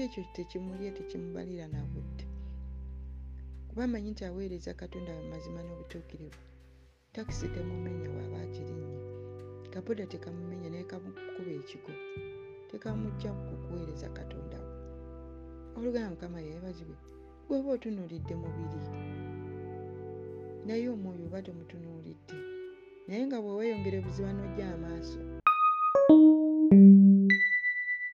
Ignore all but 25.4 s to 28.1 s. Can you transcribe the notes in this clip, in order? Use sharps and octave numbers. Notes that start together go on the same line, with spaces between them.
D#6
C#5
D#4
G3
B6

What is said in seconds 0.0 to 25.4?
ekyo tekimulye tekimubalira nabudde. Kuba amanyi nti aweereza katonda mazima n'obutuukirivu. Takisi temumenya waaba agirinnye kabuda tekamumenya naye kamukuba ekigo. Tekamujja kukuweereza katonda we oluganda mukama yeebazibwe gweoba otunuulidde mubiri naye omwoyo oba tomutunuulidde naye nga bwe weeyongera ebuziba n'ojja amaaso